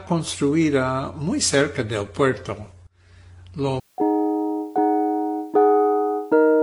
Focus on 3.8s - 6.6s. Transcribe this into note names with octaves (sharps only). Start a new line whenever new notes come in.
D#4 G#4 F#5
D#4 G#4 F#5
D#4 G#4 F#5
D#4 A#4 D#5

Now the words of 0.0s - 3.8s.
construida muy cerca del puerto. Lo